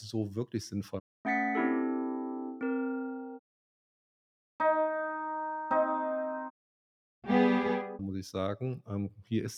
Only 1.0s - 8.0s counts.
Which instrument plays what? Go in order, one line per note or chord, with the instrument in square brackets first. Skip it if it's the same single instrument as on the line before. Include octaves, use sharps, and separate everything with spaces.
[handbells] A3 C#4 F#5 A6 B6 C#7
C4 D4 E4 G4 A4
C4 A#4
[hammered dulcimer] D#4
C4 D#4
[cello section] G3 B3 G4 G#4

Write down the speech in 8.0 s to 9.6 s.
muss ich sagen. Ähm, hier ist